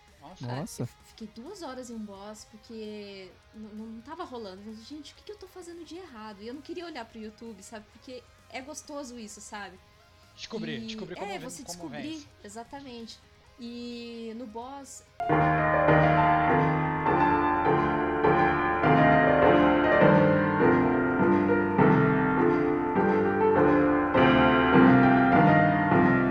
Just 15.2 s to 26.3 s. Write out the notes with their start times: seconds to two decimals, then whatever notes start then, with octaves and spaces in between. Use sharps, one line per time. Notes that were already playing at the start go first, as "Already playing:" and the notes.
Already playing: F5
15.29 D#2 D#3
15.58 D#5
15.74 D5
15.88 D#2 D#3 D#5
16.03 F5
16.17 A5
16.47 F2 D#3
17.05 D#2 D3 F3 A5
17.20 A5
17.65 D2 D3 F3 G5
18.24 D#2 D3 F3 G5
18.39 G5
18.83 D2 C3 D#3 F5
18.97 D#5
19.12 D#5
19.27 D5
19.42 D2 D3 F3 C5
19.84 D#5
19.92 D5
20.01 G2 D#3 C5
20.60 D2 C3 F3 A#4
21.19 G2 F3
21.48 A#4
21.78 C2 C3 D#3 A4
22.37 F2 D3 F3
22.96 G2 F3 G4
23.11 A4
23.25 G4
23.41 A4
23.55 D#2 D3 F3 C5
24.14 D2 C3 F3 C5
24.73 C2 C3 F3 A#4
24.88 F5
25.03 G5
25.17 G5
25.32 G2 D#3 F5
25.47 D#5
25.91 C2 C3 F3